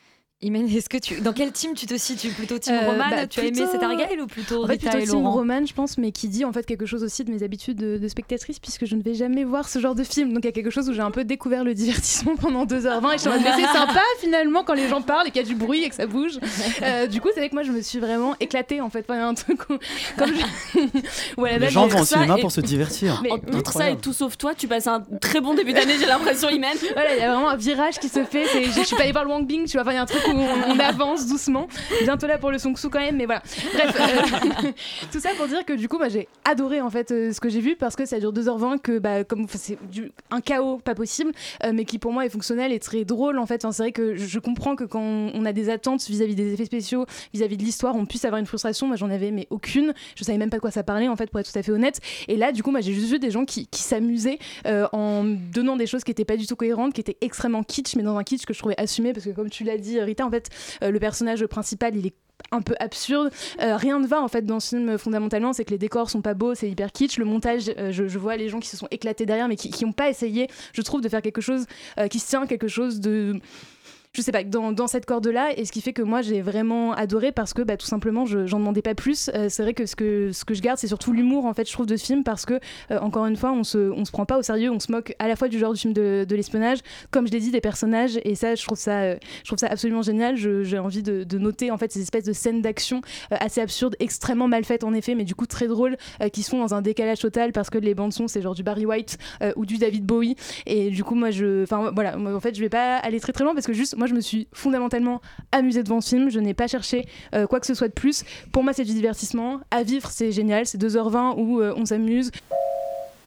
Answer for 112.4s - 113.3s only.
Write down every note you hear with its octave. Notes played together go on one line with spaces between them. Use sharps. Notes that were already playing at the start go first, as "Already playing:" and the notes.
C#5 E5 F5